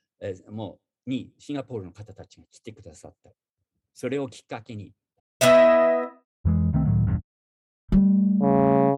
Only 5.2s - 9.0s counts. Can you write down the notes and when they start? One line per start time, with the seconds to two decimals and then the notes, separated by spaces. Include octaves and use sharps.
5.41 B3 E4 D#5 E5
6.45 F2 E3 G#3
6.73 C2 D#3 A3 C4
6.85 C#2 A2 D#3 F#3
7.07 F1 A#1 E2 G2
7.92 G3 A3
8.42 C#3